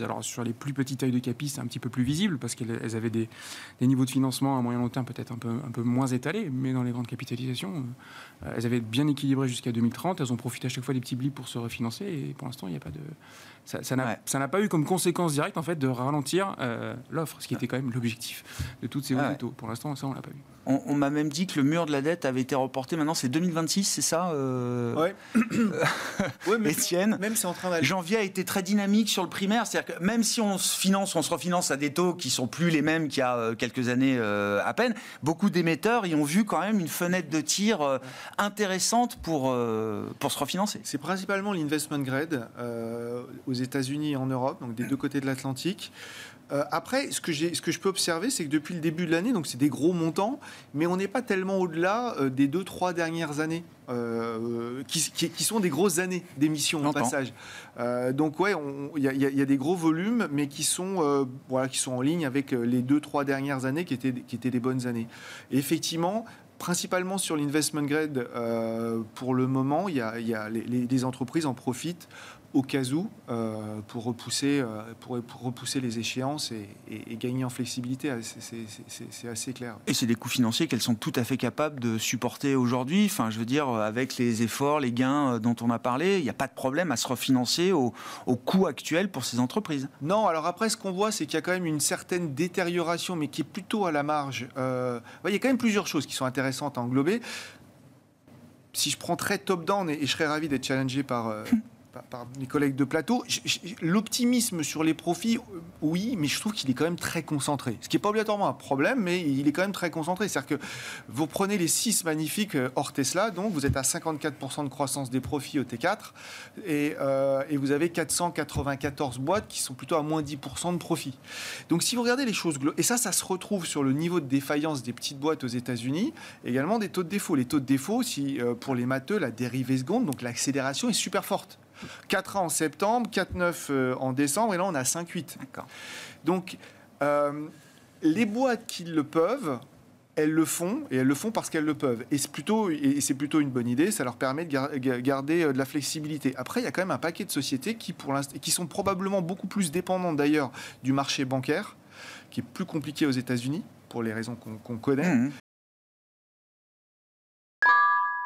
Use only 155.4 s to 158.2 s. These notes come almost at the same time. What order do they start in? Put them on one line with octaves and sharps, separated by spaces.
G#6 B5 D6